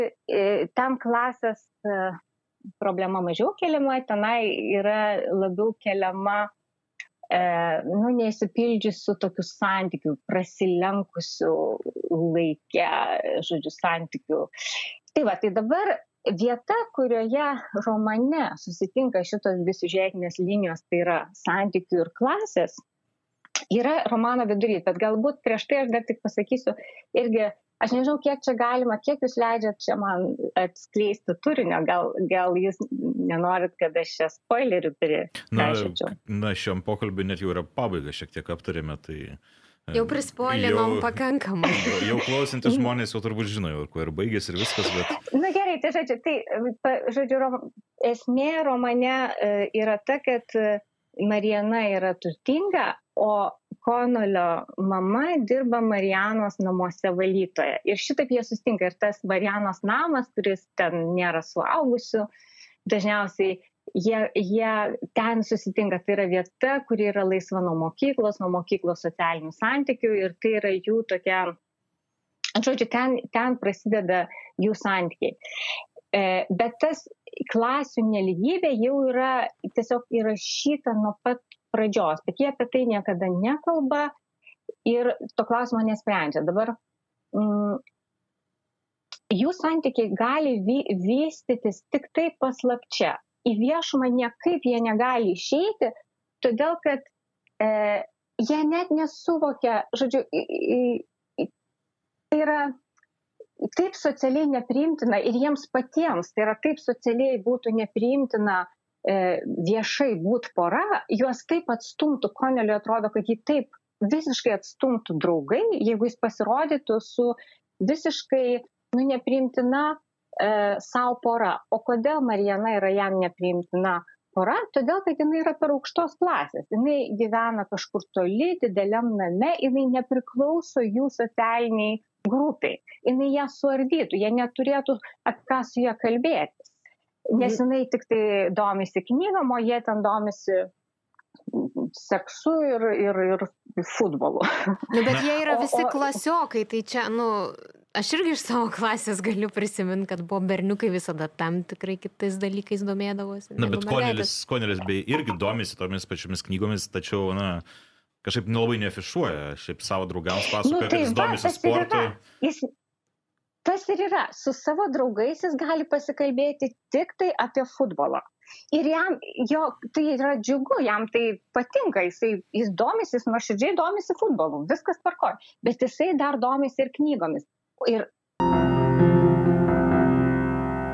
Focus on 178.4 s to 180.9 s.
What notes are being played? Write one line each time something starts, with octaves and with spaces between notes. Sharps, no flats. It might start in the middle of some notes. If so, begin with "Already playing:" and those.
Already playing: C2 C3 F3 A#5
C2
C3
F3
F3
F3
C2
C2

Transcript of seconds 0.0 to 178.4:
e, ten klasės e, problema mažiau keliama, tenai yra labiau keliama e, nu, neįsipildžiusių tokių santykių, prasilenkusių laikę, žodžiu, santykių. Tai va, tai dabar vieta, kurioje romane susitinka šitos dvi siužetinės linijos, tai yra santykių ir klasės, yra romano vidurys, bet galbūt prieš tai aš dar tik pasakysiu irgi aš nežinau, kiek čia galima, kiek jūs leidžiat čia man atskleisti turinio, gal, gal jūs nenorit, kad aš čia spoilerių prirašyčiau. Na, na, šiam pokalbiu net jau yra pabaiga, šiek tiek aptarėme, tai... E, jau prispoilinom pakankamai. Jau klausantis žmonės jau turbūt žino, jau kuo ir baigėsi ir viskas, bet... Na gerai, tai žodžiu, tai, žodžiu, rom, esmė romane e, yra ta, kad e, Marijana yra turtinga, o Konolio mama dirba Marijanos namuose valytoje. Ir šitaip jie sustinka. Ir tas Marijanos namas, kuris ten nėra suaugusių, dažniausiai jie, jie ten susitinka. Tai yra vieta, kuri yra laisva nuo mokyklos, nuo mokyklos socialinių santykių ir tai yra jų tokia, žodžiu, ten, ten prasideda jų santykiai. E, bet tas klasių neligybė jau yra tiesiog įrašyta nuo pat pradžios, bet jie apie tai niekada nekalba ir to klausimo nesprendžia. Dabar mm, jų santykiai gali vy, vystytis tik tai paslapčia. Į viešumą niekaip jie negali išeiti, todėl kad e, jie net nesuvokia, žodžiu, tai yra taip socialiai nepriimtina ir jiems patiems, tai yra taip socialiai būtų nepriimtina viešai būt pora, juos taip atstumtų, Koneliui atrodo, kad jį taip visiškai atstumtų draugai, jeigu jis pasirodytų su visiškai nu, nepriimtina e, savo pora. O kodėl Marijana yra jam nepriimtina pora? Todėl, kad jinai yra per aukštos klasės. Jinai gyvena kažkur toli, dideliam name, jinai nepriklauso jų socialiniai grupiai. Jinai ją suardytų, jie neturėtų apie ką su ją kalbėtis nes jinai tik tai domisi knygom, o jie ten domisi seksu ir, ir, ir futbolu. Nu, bet jie yra visi o, o... klasiokai, tai čia, nu, aš irgi iš savo klasės galiu prisiminti, kad buvo berniukai visada tam tikrai kitais dalykais domėdavosi. Na, bet Konelis, Konelis bei irgi domisi tomis pačiomis knygomis, tačiau, na, kažkaip nelabai neafišuoja, šiaip savo draugams pasakoja, nu, tai, kad jis domisi sportu. Jis, tas ir yra. Su savo draugais jis gali pasikalbėti tik tai apie futbolą. Ir jam, jo, tai yra džiugu, jam tai patinka, jisai, jis domisi, jis nuoširdžiai domisi futbolu, viskas tvarkoja, bet jisai dar domisi ir knygomis. Ir